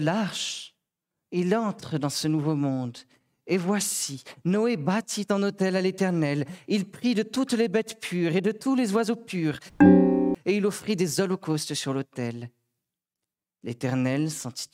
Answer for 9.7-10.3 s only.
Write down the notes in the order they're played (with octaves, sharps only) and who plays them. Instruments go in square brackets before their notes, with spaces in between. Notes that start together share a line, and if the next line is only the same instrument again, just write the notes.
[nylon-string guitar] F#3 C4 G4 [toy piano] D4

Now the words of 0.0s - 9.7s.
l'arche, il entre dans ce nouveau monde. Et voici, Noé bâtit un autel à l'Éternel. Il prit de toutes les bêtes pures et de tous les oiseaux purs,